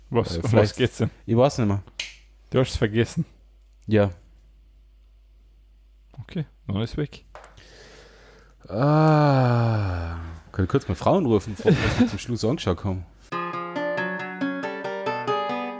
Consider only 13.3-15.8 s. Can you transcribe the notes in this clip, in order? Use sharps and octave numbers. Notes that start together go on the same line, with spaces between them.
F3 G#4
F3
D4
F#3
F#3
C#4
G3 A4
G3 A#4
B2 A4
G3 G#4
B3